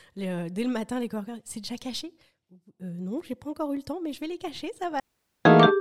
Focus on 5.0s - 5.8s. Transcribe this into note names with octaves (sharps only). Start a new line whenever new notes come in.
E3 A3 A#3 D#4 F#4 G#4 F5
G4 D6